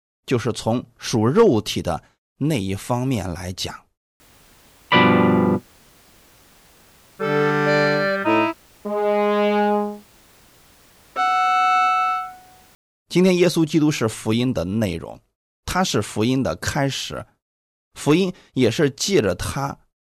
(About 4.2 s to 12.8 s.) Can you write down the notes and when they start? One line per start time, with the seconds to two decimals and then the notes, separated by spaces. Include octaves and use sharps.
4.92 G2 B2 F3 B4 D5 B5
7.20 D3 G3 A4
7.66 D5
8.25 A2 D#4 E4
8.87 G#3
11.16 F#5 E6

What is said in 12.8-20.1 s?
今天耶稣基督是福音的内容，他是福音的开始，福音也是借着他